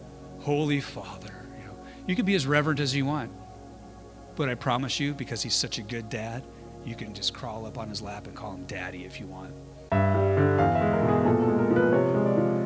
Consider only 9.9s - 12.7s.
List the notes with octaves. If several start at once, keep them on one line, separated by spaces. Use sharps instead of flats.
G2 E5
G3
D3
E2 F5
E5
G#3
A#4
B2
G#4
A#2 A4
A4
G#3
A#4
F3
B4
C3 C#5
G#3
D5
F3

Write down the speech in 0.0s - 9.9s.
holy father. You, know, you could be as reverent as you want. But I promise you, because he's such a good dad, you can just crawl up on his lap and call him daddy if you want.